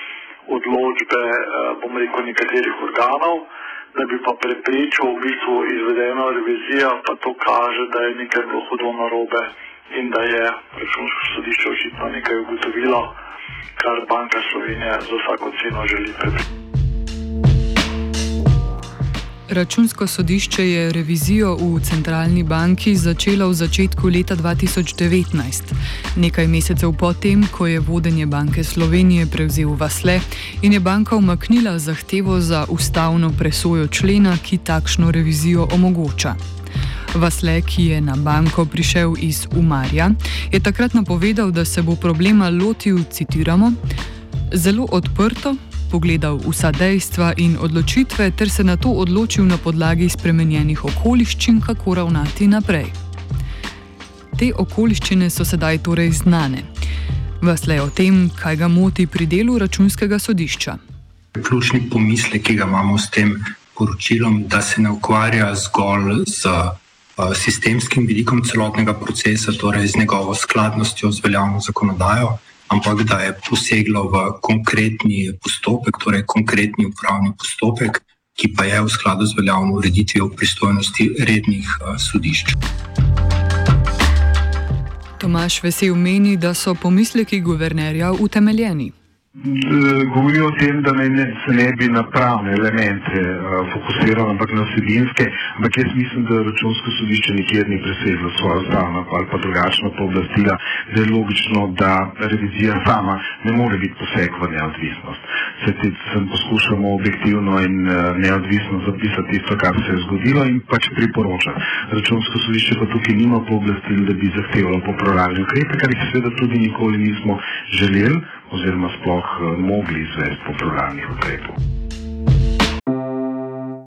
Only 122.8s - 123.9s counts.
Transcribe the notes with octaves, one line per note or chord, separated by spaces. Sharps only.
C3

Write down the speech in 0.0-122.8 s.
odločbe, bom rekel, nekaterih organov, da bi pa prepričal v bistvu izvedeno revizijo, pa to kaže, da je nekaj bilo hudo narobe in da je računsko sodišče očitno nekaj ugotovilo, kar Banka Slovenije za vsako ceno želi prepričati. Računsko sodišče je revizijo v centralni banki začelo v začetku leta 2019, nekaj mesecev potem, ko je vodenje Banke Slovenije prevzel Vasle in je banka umaknila zahtevo za ustavno presojo člena, ki takšno revizijo omogoča. Vasle, ki je na banko prišel iz Umarja, je takrat napovedal, da se bo problema lotil, citiramo, zelo odprto, pogledal vsa dejstva in odločitve, ter se na to odločil na podlagi spremenjenih okoliščin, kako ravnati naprej. Te okoliščine so sedaj torej znane. Vas le o tem, kaj ga moti pri delu računskega sodišča. Ključni pomislek, ki ga imamo s tem poročilom, da se ne ukvarja zgolj z sistemskim vidikom celotnega procesa, torej z njegovo skladnostjo z veljavno zakonodajo, ampak da je poseglo v konkretni postopek, torej konkretni upravni postopek, ki pa je v skladu z veljavno ureditvijo pristojnosti rednih uh, sodišč. Tomaš Vesel meni, da so pomisleki guvernerja utemeljeni. Govorijo o tem, da ne, se ne bi na pravne elemente uh, fokusirali, ampak na vsebinske. Ampak jaz mislim, da računsko sodišče nikjer ni preseglo svojo ustavno ali pa drugačno pooblastila. Zdaj je logično, da revizija sama ne more biti poseg v neodvisnost. Se ti sem poskušamo objektivno in uh, neodvisno zapisati tisto, kar se je zgodilo in pač priporočati. Računsko sodišče pa tukaj nima pooblastil, da bi zahtevalo popravljanje ukrepe, kar jih seveda tudi nikoli nismo želeli oziroma sploh eh, mogli izvesti popravljalnih ukrepov.